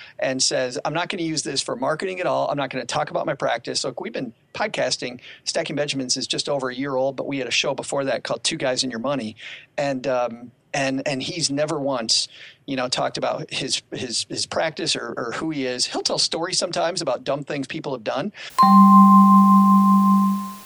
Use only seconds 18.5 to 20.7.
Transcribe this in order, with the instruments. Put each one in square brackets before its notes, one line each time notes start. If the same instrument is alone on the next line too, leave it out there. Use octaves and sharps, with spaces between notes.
[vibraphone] G3 C6